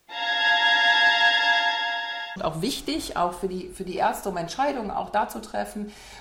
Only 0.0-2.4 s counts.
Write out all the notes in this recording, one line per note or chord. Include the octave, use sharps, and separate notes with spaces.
F5 A5 A#5 G#6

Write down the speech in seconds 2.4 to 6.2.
und auch wichtig, auch für die, für die Ärzte, um Entscheidungen auch da zu treffen,